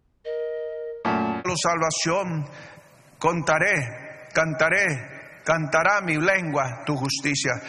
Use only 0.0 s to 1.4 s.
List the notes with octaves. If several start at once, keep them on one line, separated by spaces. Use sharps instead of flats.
A#4 D#5
F#2 A#2 A3 A5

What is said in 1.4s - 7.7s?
la salvación, contaré, cantaré, cantará mi lengua tu justicia.